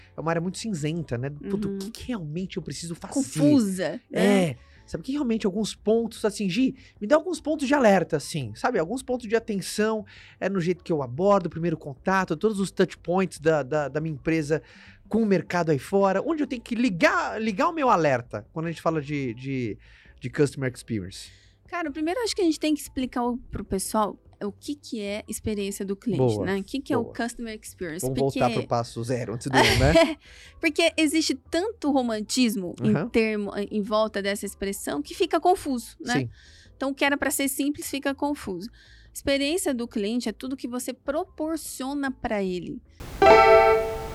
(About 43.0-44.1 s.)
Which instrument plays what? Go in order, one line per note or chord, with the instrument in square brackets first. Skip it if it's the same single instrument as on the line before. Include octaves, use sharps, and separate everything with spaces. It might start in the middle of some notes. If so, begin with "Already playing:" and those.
[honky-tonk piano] G4
E5
A4